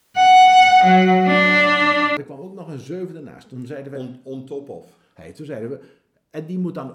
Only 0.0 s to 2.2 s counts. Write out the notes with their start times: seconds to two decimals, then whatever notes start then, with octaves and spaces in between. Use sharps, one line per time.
0.16 F#5
0.84 F#3
1.26 D4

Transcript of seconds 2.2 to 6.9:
er kwam ook nog een zevende naast. Toen zeiden we, On, on top of. Hey, toen zeiden we, en die moet dan